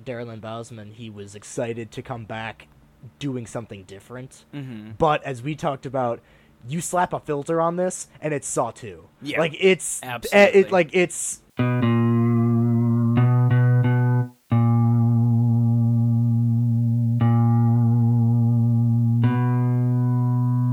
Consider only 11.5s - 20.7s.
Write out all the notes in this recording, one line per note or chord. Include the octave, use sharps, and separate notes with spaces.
B2
A#2
B2
B2
B2
A#2
A#2
B2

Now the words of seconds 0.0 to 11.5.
Darren Bousman. He was excited to come back doing something different. Mm-hmm. But as we talked about, you slap a filter on this, and it's Saw Two. Yeah, like it's absolutely. It, like it's